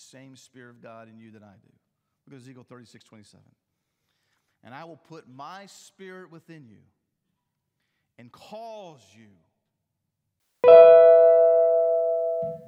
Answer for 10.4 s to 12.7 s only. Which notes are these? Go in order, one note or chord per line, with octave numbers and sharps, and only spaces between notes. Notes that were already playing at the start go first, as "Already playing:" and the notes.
B4 E5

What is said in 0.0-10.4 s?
same Spirit of God in you that I do. Look at Ezekiel 36, 27. And I will put my spirit within you and cause you,